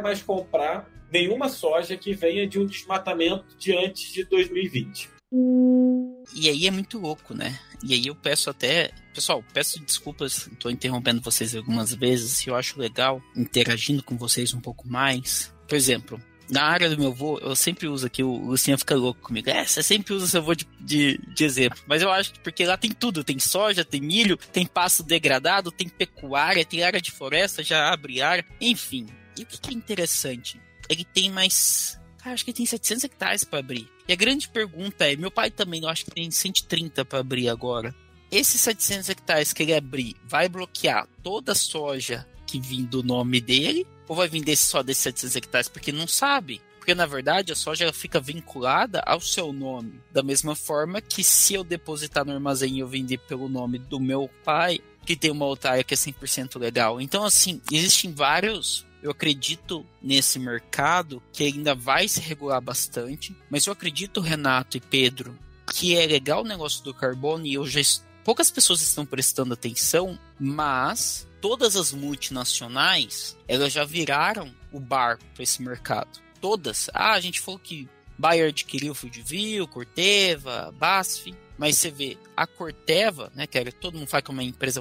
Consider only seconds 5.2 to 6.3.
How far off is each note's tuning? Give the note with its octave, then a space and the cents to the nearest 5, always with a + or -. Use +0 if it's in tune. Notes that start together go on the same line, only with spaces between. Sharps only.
B3 +40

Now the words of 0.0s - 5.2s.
mais comprar nenhuma soja que venha de um desmatamento de antes de 2020.